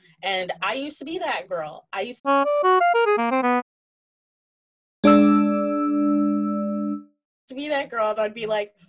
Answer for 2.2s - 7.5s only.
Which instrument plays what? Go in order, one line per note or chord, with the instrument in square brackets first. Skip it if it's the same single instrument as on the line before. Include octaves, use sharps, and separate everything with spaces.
[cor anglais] C#4
D5
F#4
F5
A#4
G#4
A#3
C4
B3
[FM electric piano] G#3 D4 D5 E6